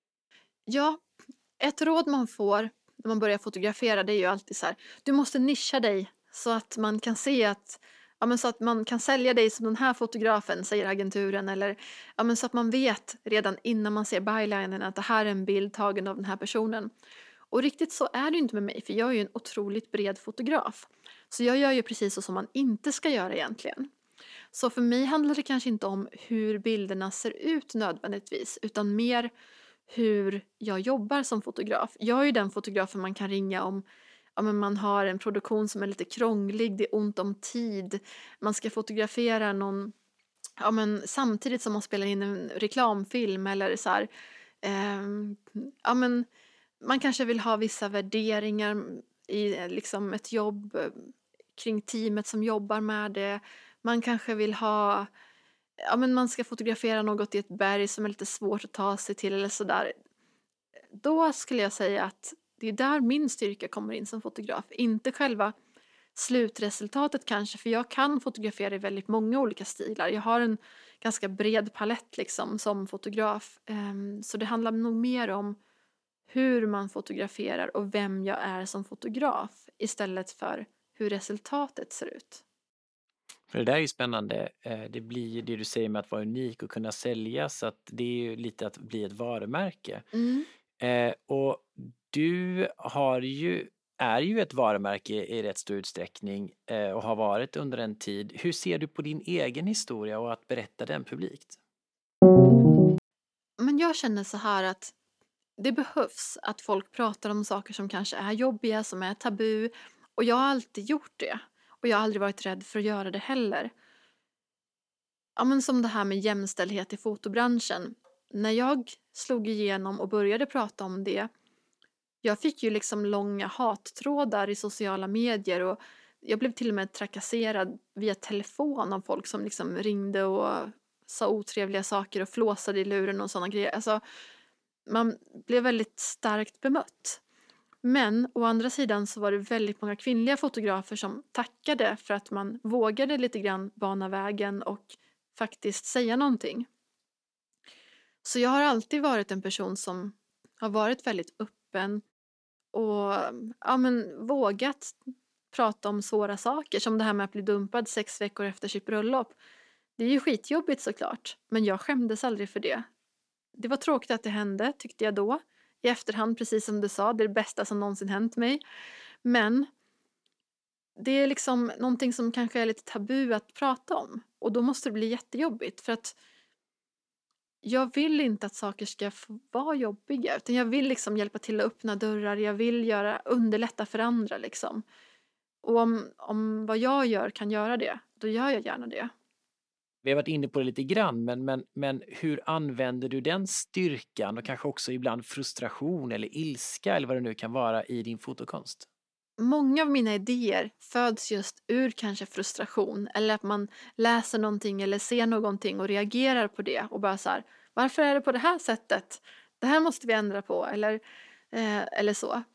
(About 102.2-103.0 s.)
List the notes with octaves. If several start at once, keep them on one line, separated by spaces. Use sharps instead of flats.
F#3
C3
A#3
D#3
F#3